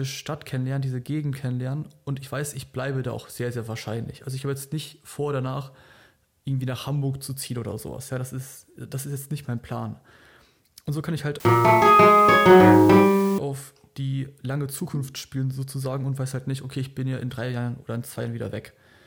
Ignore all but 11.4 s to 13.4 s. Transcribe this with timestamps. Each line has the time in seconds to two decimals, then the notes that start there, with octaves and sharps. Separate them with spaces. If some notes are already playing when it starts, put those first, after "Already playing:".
11.45 A#2
11.65 A3
11.82 G#4
11.99 G#3
12.28 C#5
12.46 F#3
12.60 G#2
12.89 G3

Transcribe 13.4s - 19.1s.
auf die lange Zukunft spielen sozusagen und weiß halt nicht, okay, ich bin ja in drei Jahren oder in zwei Jahren wieder weg.